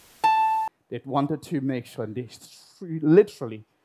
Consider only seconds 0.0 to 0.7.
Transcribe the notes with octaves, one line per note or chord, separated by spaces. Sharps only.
A5